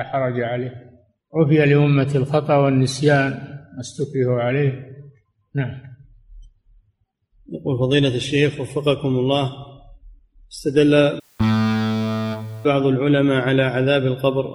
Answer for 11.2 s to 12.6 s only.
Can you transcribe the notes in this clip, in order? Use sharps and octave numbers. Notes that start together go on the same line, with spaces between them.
A2